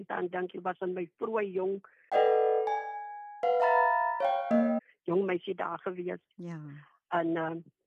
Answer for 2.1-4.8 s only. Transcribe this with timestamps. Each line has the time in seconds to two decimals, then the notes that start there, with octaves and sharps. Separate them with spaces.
2.12 A4 B4 D5 D#5 F#5 G5
2.67 G#5
3.43 B4 F5 F#5
3.60 E5 F5 A#5 B5 A6
4.20 C#5 F5 G5
4.51 A#3 D#5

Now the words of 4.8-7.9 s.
jong meisie daar gewees. Ja. En uh,